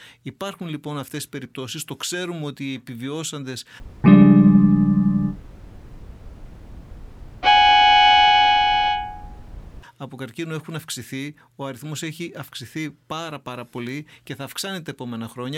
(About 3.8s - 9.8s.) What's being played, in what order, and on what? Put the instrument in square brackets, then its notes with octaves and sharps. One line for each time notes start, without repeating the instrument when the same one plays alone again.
[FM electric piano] C#3 F3 G3 G#3 D4
[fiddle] F#5 G#5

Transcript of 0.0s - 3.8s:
Υπάρχουν λοιπόν αυτές τι περιπτώσεις. Το ξέρουμε ότι οι επιβιώσαντες